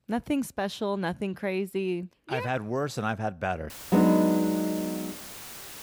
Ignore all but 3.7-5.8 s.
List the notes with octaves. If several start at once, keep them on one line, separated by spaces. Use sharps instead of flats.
F#3 G#3 B3 D4 D#4